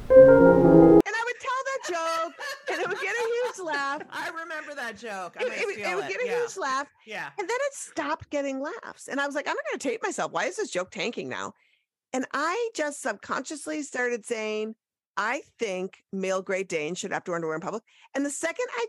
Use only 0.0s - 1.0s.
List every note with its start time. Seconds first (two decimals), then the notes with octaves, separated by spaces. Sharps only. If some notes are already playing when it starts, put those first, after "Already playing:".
0.10 C5
0.16 C#3
0.28 A#4
0.40 F3
0.46 G#4
0.57 C#3
0.64 E3 G#4
0.82 G#4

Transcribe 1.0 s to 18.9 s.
And I would tell that joke, and it would get a huge laugh. I remember that joke. I It, it would- it would get a yeah. huge laugh, Yeah. and then it stopped getting laughs. And I was like, I'm not going to tape myself. Why is this joke tanking now? And I just subconsciously started saying, I think male Great Danes should have to wear underwear in public. And the second I